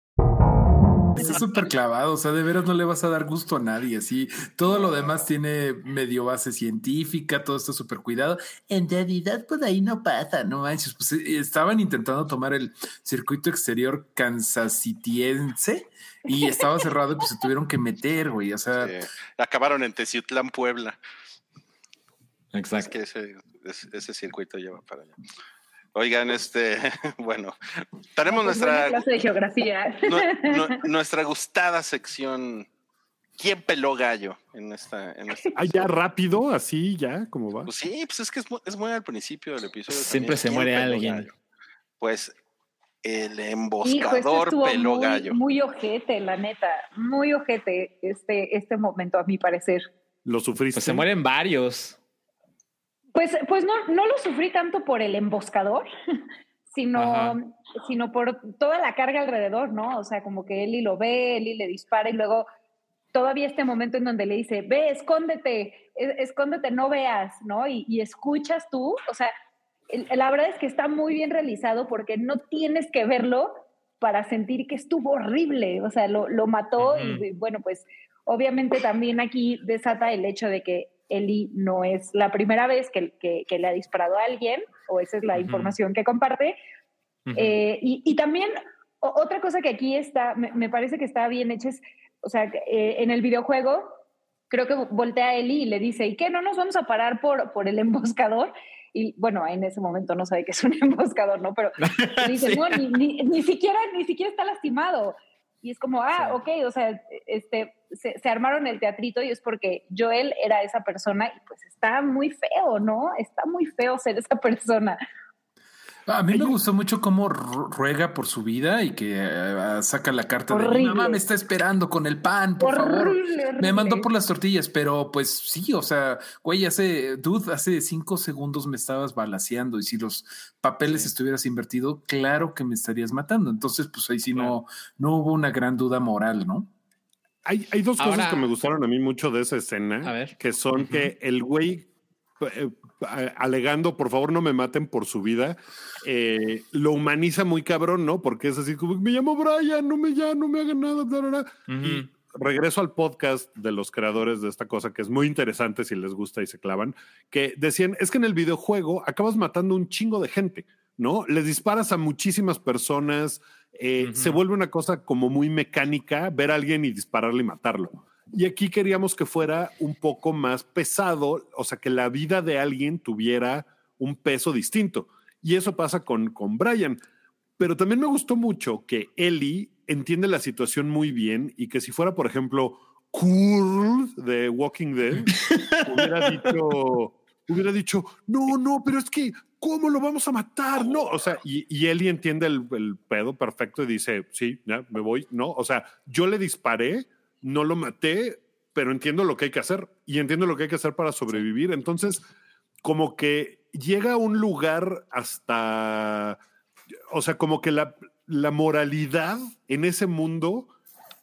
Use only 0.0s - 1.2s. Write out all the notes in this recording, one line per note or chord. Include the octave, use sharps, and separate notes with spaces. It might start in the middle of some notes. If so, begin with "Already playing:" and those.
D#1 C3
A1 A2 D3 F3
D2 C#3 F#3
F2 C#3 G3 A3
F3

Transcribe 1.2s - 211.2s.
Está súper clavado, o sea, de veras no le vas a dar gusto a nadie, así. Todo lo demás tiene medio base científica, todo está súper cuidado. En realidad, pues ahí no pasa, no manches. Pues eh, estaban intentando tomar el circuito exterior kansasitiense y estaba cerrado y pues se tuvieron que meter, güey. O sea, Sí. Acabaron en Teciutlán, Puebla. Es Exacto. que ese, ese, ese circuito lleva para allá. Oigan, este, bueno, tenemos Pues nuestra, clase de geografía. nu- nu- nuestra gustada sección. ¿Quién peló gallo en esta? En esta Ah, ya rápido, así, ya, ¿cómo va? Pues sí, pues es que es muy, es muy al principio del episodio. Siempre también. se ¿Quién muere alguien. gallo? Pues el Hijo, emboscador estuvo peló muy, gallo. muy ojete, la neta. Muy ojete este, este momento, a mi parecer. ¿Lo sufriste? Pues se mueren varios. Pues, pues no, no lo sufrí tanto por el emboscador, sino, Ajá. sino por toda la carga alrededor, ¿no? O sea, como que Eli lo ve, Eli le dispara y luego todavía este momento en donde le dice, ve, escóndete, es- escóndete, no veas, ¿no? Y, y escuchas tú, o sea, la verdad es que está muy bien realizado porque no tienes que verlo para sentir que estuvo horrible, o sea, lo, lo mató y bueno, pues obviamente también aquí desata el hecho de que Eli no es la primera vez que, que- que le ha disparado a alguien, o esa es la Ujú. información que comparte. Ujú. Eh, y, y también otra cosa que aquí está, me, me parece que está bien hecha es, o sea, eh, en el videojuego, creo que voltea a Eli y le dice, ¿y qué? ¿No nos vamos a parar por, por el emboscador? Y bueno, en ese momento no sabe que es un emboscador, ¿no? Pero le dice, Sí. no, ni, ni- ni siquiera, ni siquiera está lastimado. Y es como, ah, Sí. ok, o sea, este, se, se armaron el teatrito y es porque Joel era esa persona y pues está muy feo, ¿no? Está muy feo ser esa persona. a mí me gustó mucho cómo ru- ruega por su vida y que eh, saca la carta de mi mamá me está esperando con el pan, por favor. Horrible, Me mandó por las tortillas, pero pues sí, o sea, güey, hace, dude, hace cinco segundos me estabas balaseando y si los papeles estuvieras invertido, claro que me estarías matando. Entonces, pues ahí sí no, no hubo una gran duda moral, ¿no? Hay, hay dos cosas que me gustaron a mí mucho de esa escena, A ver. que son que el güey eh, alegando, por favor no me maten por su vida, eh, lo humaniza muy cabrón, ¿no? Porque es así como, me llamo Brian, no me ya, no me hagan nada, bla, bla, bla". Y regreso al podcast de los creadores de esta cosa, que es muy interesante si les gusta y se clavan, que decían, es que en el videojuego acabas matando un chingo de gente, ¿no? Les disparas a muchísimas personas, eh, se vuelve una cosa como muy mecánica ver a alguien y dispararle y matarlo. Y aquí queríamos que fuera un poco más pesado, o sea, que la vida de alguien tuviera un peso distinto. Y eso pasa con, con Brian. Pero también me gustó mucho que Ellie entiende la situación muy bien y que si fuera, por ejemplo, Cool de Walking Dead, hubiera dicho, hubiera dicho, no, no, pero es que, ¿cómo lo vamos a matar? No, o sea, y, y Ellie entiende el, pedo perfecto y dice, sí, ya me voy, no, o sea, yo le disparé, no lo maté, pero entiendo lo que hay que hacer y entiendo lo que hay que hacer para sobrevivir. Entonces, como que llega a un lugar hasta, o sea, como que la moralidad en ese mundo